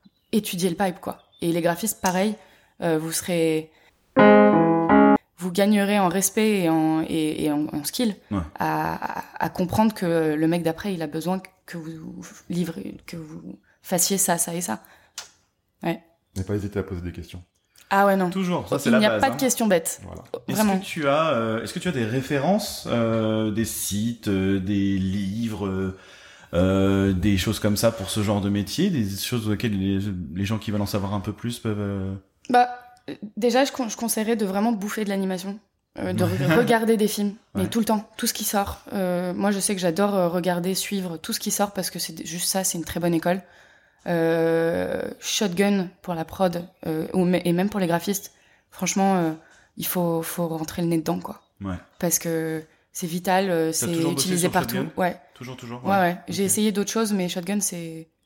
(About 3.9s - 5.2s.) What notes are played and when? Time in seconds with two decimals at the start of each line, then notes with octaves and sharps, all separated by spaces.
4.16 G#3 C4
4.53 E3
4.89 G#3 C#4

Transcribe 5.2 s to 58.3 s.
vous gagnerez en respect et en, et, et en, en skill Ouais. à, à, à comprendre que le mec d'après, il a besoin que vous livrez, que vous fassiez ça, ça et ça. N'hésitez pas hésiter à poser des questions. Ah ouais, non. Toujours, ça c'est il n'y a base. pas hein. de questions bêtes. Voilà. Est-ce Vraiment. que tu as, euh, est-ce que tu as des références, euh, des sites, euh, des livres, euh, des choses comme ça pour ce genre de métier, des choses auxquelles les, les gens qui veulent en savoir un peu plus peuvent. euh, Bah, euh, déjà, je, con- je conseillerais de vraiment bouffer de l'animation. euh, de re- regarder des films, mais Ouais. tout le temps, tout ce qui sort. Euh, moi, je sais que j'adore regarder, suivre tout ce qui sort parce que c'est juste ça, c'est une très bonne école. Euh, Shotgun pour la prod euh, et même pour les graphistes. Franchement, euh, il faut faut rentrer le nez dedans, quoi. Ouais. Parce que c'est vital, euh, c'est utilisé partout. Ouais, Toujours, toujours. ouais, ouais. J'ai essayé d'autres choses, mais Shotgun, c'est